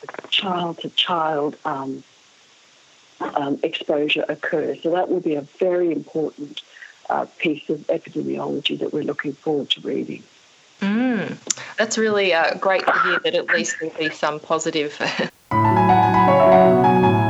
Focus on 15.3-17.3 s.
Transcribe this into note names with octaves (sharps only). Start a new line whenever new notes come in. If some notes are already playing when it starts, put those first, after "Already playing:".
A2 B5
A5
F#3
G#5
A2 F#5
G#5
F#3
B5
C#3 C#5
E5
F#3
F#5
B2
F#3 G#5
A2 G#5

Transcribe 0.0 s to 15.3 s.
child to child um, um, exposure occurs. So that will be a very important uh, piece of epidemiology that we're looking forward to reading. Mm, that's really uh, great to hear that at least there'll be some positive